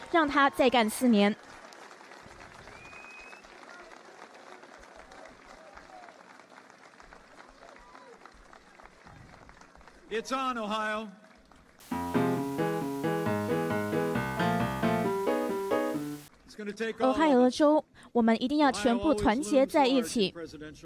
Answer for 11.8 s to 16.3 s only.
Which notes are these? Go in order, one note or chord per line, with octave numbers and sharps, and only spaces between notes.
F2
C3 F3 G#3
C#3
E3 G#3
C#3
E3 G#3
G#2
E3 G#3 B3
G#2
E3 G#3 B3
C2
A#2 F3 A3
C2
A#2 F3 A3
G3
B3 D#4 G#4 C#5
G3
B3 D#4 G#4 C#5
D3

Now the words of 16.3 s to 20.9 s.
俄亥俄州，我们一定要全部团结在一起。